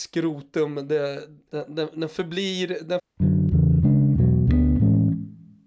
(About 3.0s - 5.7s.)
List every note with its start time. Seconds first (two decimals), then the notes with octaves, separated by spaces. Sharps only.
3.20 F#2 D3 F#3
3.51 E2 C#3 E3
3.83 C#3 G#3 D4
4.15 E2 B2 F#3
4.47 D2 D3 F#3 B3
4.79 A2 E3 G#3 C#4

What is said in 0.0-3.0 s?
skrotum, det, den, den, den förblir, den